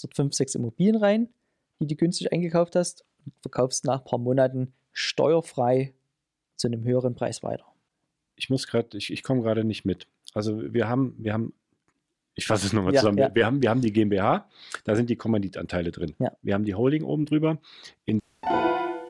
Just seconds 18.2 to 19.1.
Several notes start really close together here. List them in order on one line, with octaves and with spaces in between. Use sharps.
A5 F#5 F4 B4 E4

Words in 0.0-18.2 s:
dort fünf, sechs Immobilien rein, die du günstig eingekauft hast und verkaufst nach ein paar Monaten steuerfrei zu einem höheren Preis weiter. Ich muss gerade, ich, ich komme gerade nicht mit. Also wir haben, wir haben, ich fasse es nochmal ja, zusammen. Ja. Wir, haben, wir haben die GmbH, da sind die Kommanditanteile drin. Ja. Wir haben die Holding oben drüber. In